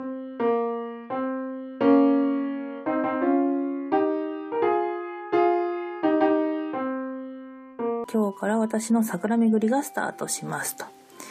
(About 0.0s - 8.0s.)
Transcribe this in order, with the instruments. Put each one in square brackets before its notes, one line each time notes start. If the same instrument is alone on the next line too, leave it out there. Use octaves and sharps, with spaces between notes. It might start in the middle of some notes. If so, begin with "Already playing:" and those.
Already playing: [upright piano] C4
A#3
C4
A#3 C#4
C4 D#4
C4 D#4
C#4 F4
D#4 G4
A#4
F4 G#4
F4 G#4
D#4 G4
D#4 G4
C4
A#3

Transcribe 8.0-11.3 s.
今日から私の桜巡りがスタートしますと。